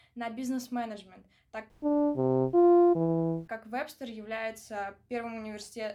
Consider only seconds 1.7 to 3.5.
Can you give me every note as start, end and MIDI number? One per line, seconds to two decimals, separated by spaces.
1.84 2.11 62
2.17 2.45 48
2.54 2.95 65
2.96 3.39 52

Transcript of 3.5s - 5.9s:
как Webster является первым университет,